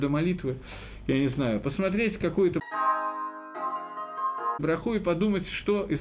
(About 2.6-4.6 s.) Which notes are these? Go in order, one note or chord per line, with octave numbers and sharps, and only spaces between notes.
A#5
G#3 C4 D#4 G#5
F3 G#3 C4
F5
D#5
C5
A#3 F4 G#4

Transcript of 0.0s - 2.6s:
до молитвы, я не знаю, посмотреть какую-то